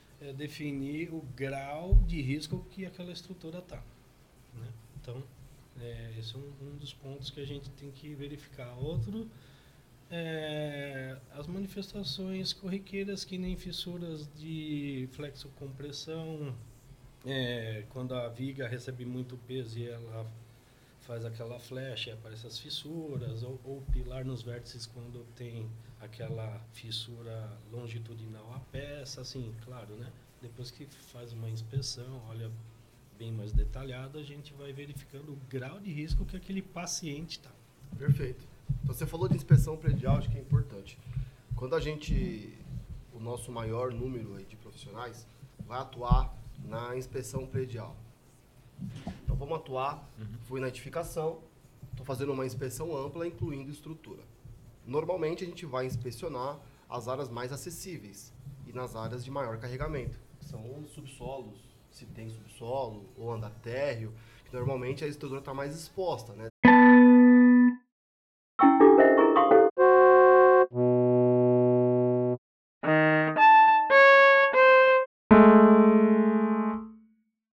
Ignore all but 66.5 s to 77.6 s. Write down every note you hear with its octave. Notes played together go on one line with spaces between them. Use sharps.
B3 A5
C#4 E4 F#5 G5 C#6 E6
D4 E4 F4 G4 A4 D6
G4 A#4 C5 D#5 E5 F#5
E4 G#4 A#4 A#5 C#6
F5 F#5 C6 C#6 D#6
E4 G4 A4 C#5 F5 F#5
F#4 C5
B2
D#3
A5
C#5
C5
G#3 A3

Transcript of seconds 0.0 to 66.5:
eh, definir o grau de risco que aquela estrutura está. Né? Então, é, esse é um, um dos pontos que a gente tem que verificar. Outro é, as manifestações corriqueiras que nem fissuras de flexocompressão, é, quando a viga recebe muito peso e ela faz aquela flecha e aparecem as fissuras, ou, ou pilar nos vértices quando tem aquela fissura longitudinal a peça, assim, claro, né? Depois que faz uma inspeção, olha bem mais detalhado, a gente vai verificando o grau de risco que aquele paciente está. Perfeito. Então, você falou de inspeção predial, acho que é importante. Quando a gente, o nosso maior número de profissionais, vai atuar na inspeção predial. Então vamos atuar, uhum. fui na edificação, estou fazendo uma inspeção ampla, incluindo estrutura. Normalmente a gente vai inspecionar as áreas mais acessíveis e nas áreas de maior carregamento, que são os subsolos, se tem subsolo ou andar térreo, que normalmente a estrutura está mais exposta, né?